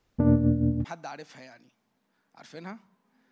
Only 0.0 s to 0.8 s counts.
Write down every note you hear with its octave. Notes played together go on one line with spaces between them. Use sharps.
E2 B2 A#3 D4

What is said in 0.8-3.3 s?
حد عارفها يعني؟ عارفينها؟